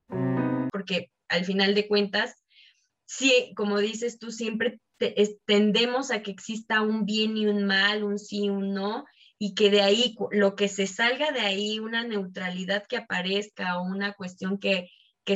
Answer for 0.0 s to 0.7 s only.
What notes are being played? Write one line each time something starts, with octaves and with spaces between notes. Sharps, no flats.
C3 F#3
B3 D#4